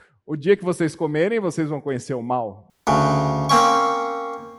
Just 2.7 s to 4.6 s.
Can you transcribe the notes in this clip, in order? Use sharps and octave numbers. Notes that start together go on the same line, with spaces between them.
D2 C#3
A#3 C4 C#4 C#6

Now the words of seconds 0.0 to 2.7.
O dia que vocês comerem, vocês vão conhecer o mal.